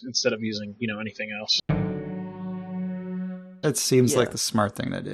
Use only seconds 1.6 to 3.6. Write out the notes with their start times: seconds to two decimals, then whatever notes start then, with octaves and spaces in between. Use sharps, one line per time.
1.69 G#1 D3 D#3 F#3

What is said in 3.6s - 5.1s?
It seems Yeah. like the smart thing to do.